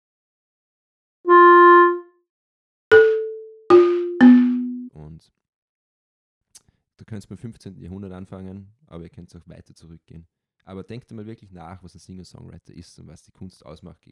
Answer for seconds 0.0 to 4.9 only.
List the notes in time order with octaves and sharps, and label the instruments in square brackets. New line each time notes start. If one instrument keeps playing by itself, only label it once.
[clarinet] F4
[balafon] A4
F4
B3